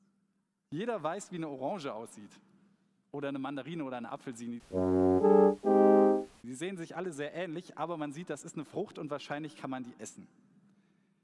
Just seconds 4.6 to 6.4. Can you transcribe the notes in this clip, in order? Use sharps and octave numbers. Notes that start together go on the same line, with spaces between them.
F#2
G3 D4 G#4 A4
G#3 C4 D#4 G4